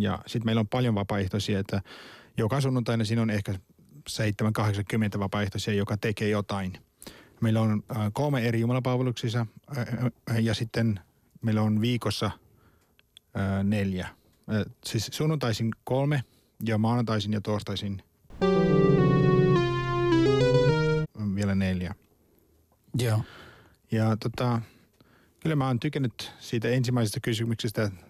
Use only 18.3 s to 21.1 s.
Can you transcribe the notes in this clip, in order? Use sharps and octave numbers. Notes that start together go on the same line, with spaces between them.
F#3 G4
E3
D3
C#3
C3 F#4
F4
C3 E4
C3 G#4
C#3 B4
D3 B4
D#3 A#4